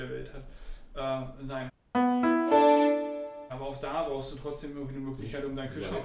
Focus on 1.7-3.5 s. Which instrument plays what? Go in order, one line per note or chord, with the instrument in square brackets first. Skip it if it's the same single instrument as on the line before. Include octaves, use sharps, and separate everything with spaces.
[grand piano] B3
E4
[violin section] D4 [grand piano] A4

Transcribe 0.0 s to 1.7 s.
der Welt hat, äh, sein.